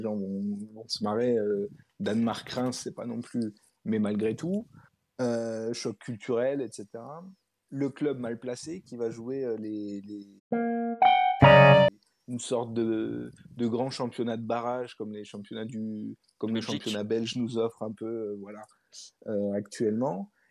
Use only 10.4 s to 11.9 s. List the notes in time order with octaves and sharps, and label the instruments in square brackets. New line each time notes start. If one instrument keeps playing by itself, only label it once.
[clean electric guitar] A#3
F#5 G5
[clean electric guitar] C2 F#2 A#5 [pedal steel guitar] C#3 C#4 D#5 [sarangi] D5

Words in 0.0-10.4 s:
gens vont, se marrer. Danemark-Reims, c'est pas non plus, mais malgré tout, choc culturel, etc. Le club mal placé qui va jouer les